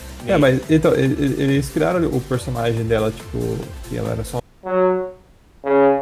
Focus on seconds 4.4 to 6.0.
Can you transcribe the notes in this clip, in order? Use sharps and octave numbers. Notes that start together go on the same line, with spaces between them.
F#3
C#3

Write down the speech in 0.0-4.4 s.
É, mas então, ele- ele- eles criaram o personagem dela, tipo, que ela era só